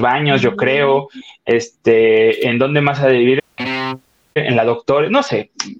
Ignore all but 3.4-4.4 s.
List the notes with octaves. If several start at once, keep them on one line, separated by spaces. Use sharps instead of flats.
B2
C3